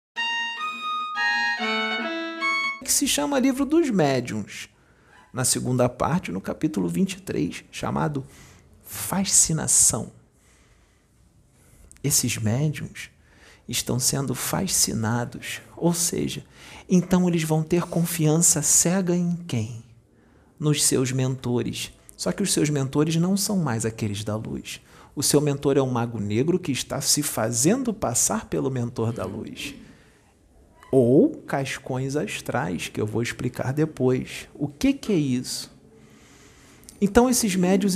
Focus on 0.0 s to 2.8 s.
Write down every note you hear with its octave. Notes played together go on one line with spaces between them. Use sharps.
A#5
D#6
G#5 A#5
A3 F#5
E4
C#6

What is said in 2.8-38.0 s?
que se chama Livro dos Médiuns, na segunda parte, no capítulo 23, chamado Fascinação. Esses médiuns estão sendo fascinados, ou seja, então eles vão ter confiança cega em quem? Nos seus mentores. Só que os seus mentores não são mais aqueles da luz. O seu mentor é um mago negro que está se fazendo passar pelo mentor da luz. Ou cascões astrais, que eu vou explicar depois. O que, que é isso? Então esses médios